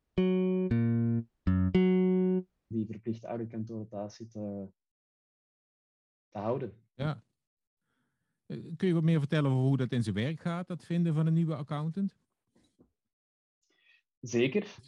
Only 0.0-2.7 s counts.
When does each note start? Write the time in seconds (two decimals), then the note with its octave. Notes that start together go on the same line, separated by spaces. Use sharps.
0.18 F#3
0.71 A#2
1.47 F#2
1.75 F#3